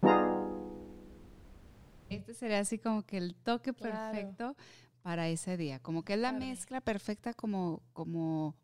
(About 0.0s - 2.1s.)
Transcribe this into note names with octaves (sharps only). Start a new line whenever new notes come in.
G3 B3 D#4 F4 G#4 A#5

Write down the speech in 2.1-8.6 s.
Este sería así como que el toque perfecto para ese día. Como que es la mezcla perfecta como, como